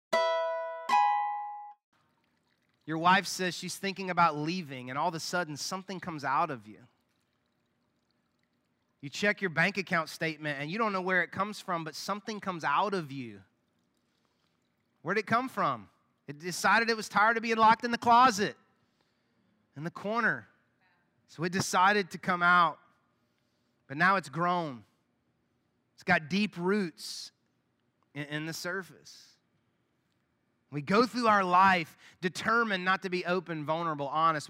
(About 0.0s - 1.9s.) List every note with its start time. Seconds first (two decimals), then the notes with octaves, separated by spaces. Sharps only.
0.13 B4 E5
0.89 G#5 B5 C6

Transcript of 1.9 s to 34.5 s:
Your wife says she's thinking about leaving, and all of a sudden something comes out of you. You check your bank account statement and you don't know where it comes from, but something comes out of you. Where'd it come from? It decided it was tired of being locked in the closet, in the corner. So it decided to come out. But now it's grown, it's got deep roots in, in the surface. We go through our life determined not to be open, vulnerable, honest.